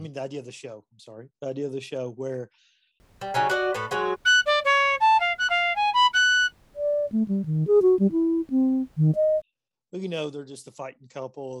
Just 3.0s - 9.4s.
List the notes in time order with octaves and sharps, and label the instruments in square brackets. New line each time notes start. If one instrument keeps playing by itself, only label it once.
[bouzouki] G3
C#3 F#3 C#4 D#4
F#4 D5 D#5
A2 A4 B4
F#3 G#3 F#4
[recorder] F#6
D5
C#5
A5
F5
F#6
F5
G#5
B5
F#6
[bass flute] D5
A3
G3
D#3
G#4
F#4
G3
E4
C4
D#3
D#5